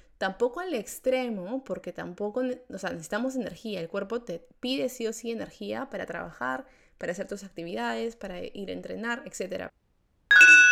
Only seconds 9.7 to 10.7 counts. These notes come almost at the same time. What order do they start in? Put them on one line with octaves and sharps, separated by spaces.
G#6 F#6 E7